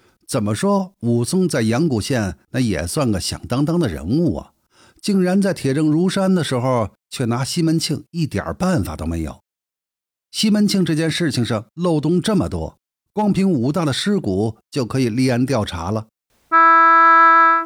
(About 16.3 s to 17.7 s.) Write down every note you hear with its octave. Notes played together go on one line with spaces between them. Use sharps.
E4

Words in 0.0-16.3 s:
怎么说？武松在阳谷县那也算个响当当的人物啊！竟然在铁证如山的时候，却拿西门庆一点办法都没有。西门庆这件事情上漏洞这么多，光凭武大的尸骨就可以立案调查了，